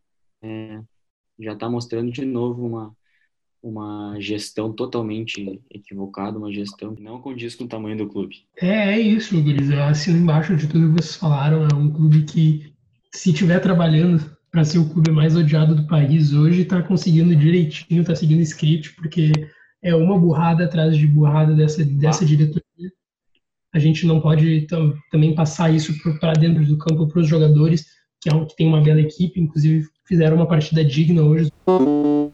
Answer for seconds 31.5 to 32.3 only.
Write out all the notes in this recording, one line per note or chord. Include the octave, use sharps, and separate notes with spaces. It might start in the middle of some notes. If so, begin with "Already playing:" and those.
F#3
C3
D3
D3